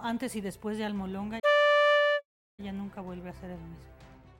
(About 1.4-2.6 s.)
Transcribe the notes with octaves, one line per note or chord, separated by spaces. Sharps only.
D5